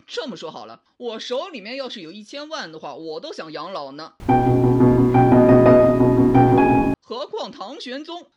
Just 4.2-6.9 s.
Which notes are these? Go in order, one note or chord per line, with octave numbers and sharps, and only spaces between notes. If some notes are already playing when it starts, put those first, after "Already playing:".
B2 G5
B2
B2
B2
B2
B2 G5
B2 D#5
B2 D#5
B2 D#5
B2
B2
B2
B2 G5
B2
G#5
B2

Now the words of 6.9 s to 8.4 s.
何况唐玄宗？